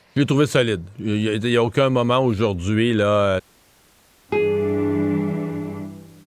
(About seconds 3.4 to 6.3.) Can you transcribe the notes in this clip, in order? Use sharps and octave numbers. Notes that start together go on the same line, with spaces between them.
G2 E3 D4 G#4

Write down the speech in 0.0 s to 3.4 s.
Je l'ai trouvé solide. Il n'y a, aucun moment aujourd'hui, là.